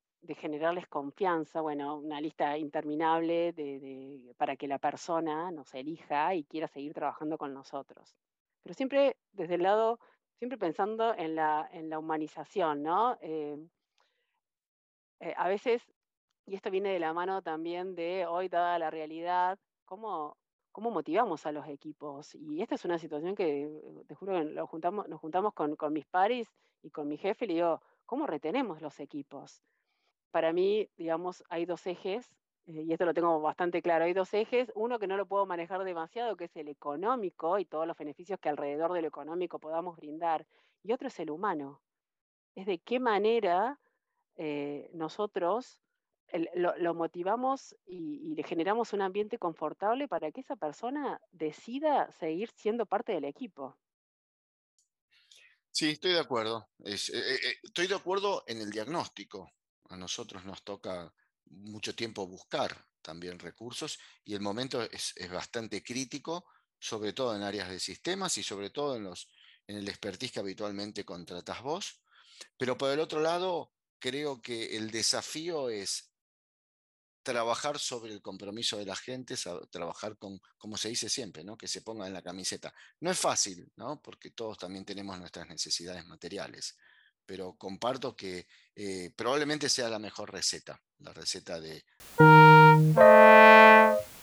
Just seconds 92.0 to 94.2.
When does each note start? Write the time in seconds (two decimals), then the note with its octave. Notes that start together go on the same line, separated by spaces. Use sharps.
92.20 D#3 A#4
92.97 A3 C5 D#5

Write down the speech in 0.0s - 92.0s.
generarles confianza, bueno, una lista interminable de, para que la persona nos elija y quiera seguir trabajando con nosotros. Pero siempre desde el lado, siempre pensando en la, en humanización, ¿no? Eh, eh, a veces, y esto viene de la mano también de hoy, dada la realidad, cómo, cómo motivamos a los equipos. Y esta es una situación que, te juro que lo juntamos, nos juntamos con, con mis pares y con mi jefe y le digo, ¿cómo retenemos los equipos? para mí, digamos, hay dos ejes, eh, y esto lo tengo bastante claro, hay dos ejes, uno que no lo puedo manejar demasiado, que es el económico y todos los beneficios que alrededor de lo económico podamos brindar, y otro es el humano. Es de qué manera eh, nosotros lo, motivamos y, le generamos un ambiente confortable para que esa persona decida seguir siendo parte del equipo. Sí, estoy de acuerdo. Eh, estoy de acuerdo en el diagnóstico a nosotros nos toca mucho tiempo buscar también recursos y el momento es, bastante crítico, sobre todo en áreas de sistemas y sobre todo en, los, en el expertise que habitualmente contratas vos. Pero por el otro lado, creo que el desafío es trabajar sobre el compromiso de la gente, trabajar con, como se dice siempre, ¿no? que se ponga en la camiseta. No es fácil, ¿no? porque todos también tenemos nuestras necesidades materiales, pero comparto que eh, probablemente sea la mejor receta, la receta de,